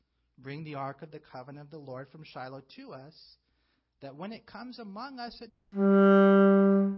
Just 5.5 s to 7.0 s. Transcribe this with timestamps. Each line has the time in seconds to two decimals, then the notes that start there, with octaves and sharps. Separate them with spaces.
5.75 G3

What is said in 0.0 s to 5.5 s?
bring the ark of the covenant of the Lord from Shiloh to us, that when it comes among us, it